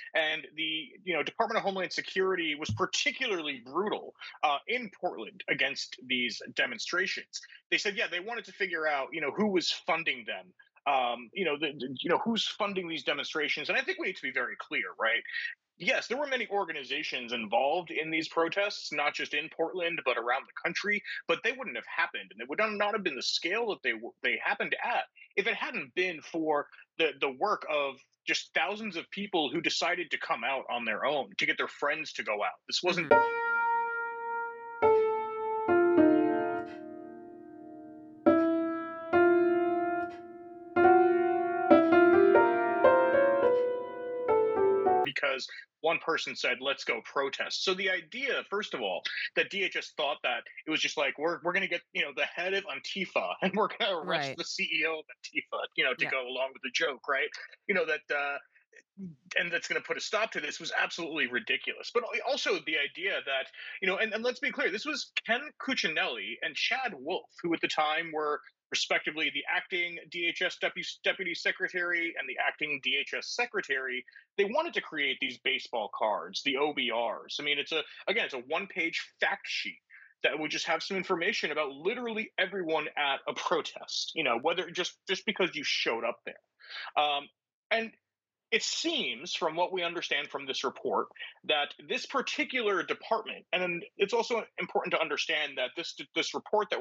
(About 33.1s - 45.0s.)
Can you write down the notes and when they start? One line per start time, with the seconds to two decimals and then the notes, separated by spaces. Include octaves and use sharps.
33.11 A#4
34.82 A4
35.68 F4
35.97 D#4
38.26 E4
39.13 F4
40.76 F4
40.84 F#4
41.70 E4
41.92 F4
42.13 G4
42.35 A#4
42.84 C5
43.13 C#5
43.43 B4
44.28 A4
44.56 G4
44.86 F#4